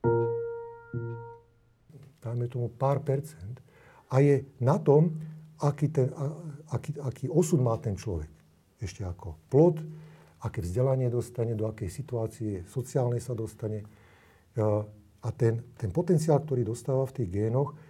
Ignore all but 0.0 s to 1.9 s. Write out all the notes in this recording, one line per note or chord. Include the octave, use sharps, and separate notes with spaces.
A#2 A#4
A#2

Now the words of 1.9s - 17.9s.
dajme tomu, pár percent a je na tom, aký, ten, aký, aký osud má ten človek. Ešte ako plod, aké vzdelanie dostane, do akej situácie sociálnej sa dostane. E, a ten, ten potenciál, ktorý dostáva v tých génoch,